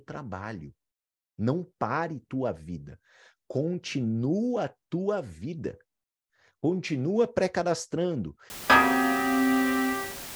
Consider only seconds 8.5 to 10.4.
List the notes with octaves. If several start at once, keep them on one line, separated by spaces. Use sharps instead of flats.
C#3 F#3 A#3 C4 G4 D#6 G6 G#6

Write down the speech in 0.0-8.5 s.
trabalho. Não pare tua vida. Continua tua vida. Continua pré-cadastrando.